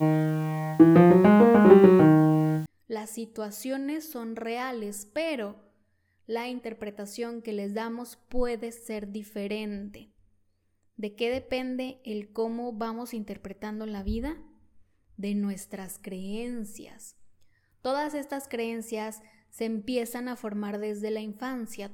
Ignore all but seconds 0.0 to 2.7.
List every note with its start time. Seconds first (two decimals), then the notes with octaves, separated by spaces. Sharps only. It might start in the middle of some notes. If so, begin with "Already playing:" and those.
Already playing: D#3
0.80 E3
0.96 F3
1.10 F#3
1.24 G#3
1.40 A#3
1.54 G#3
1.65 F#3
1.70 G3
1.84 F#3
1.99 D#3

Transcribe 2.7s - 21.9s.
las situaciones son reales, pero la interpretación que les damos puede ser diferente. ¿De qué depende el cómo vamos interpretando la vida? De nuestras creencias. Todas estas creencias se empiezan a formar desde la infancia.